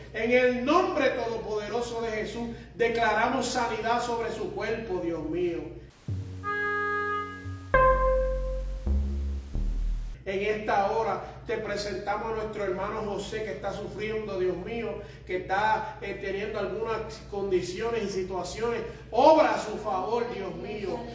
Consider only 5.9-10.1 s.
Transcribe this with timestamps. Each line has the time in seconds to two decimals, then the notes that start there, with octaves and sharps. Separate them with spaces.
6.08 F#2
6.45 G#4
7.74 F#1 C5
8.86 C#2
9.54 D#1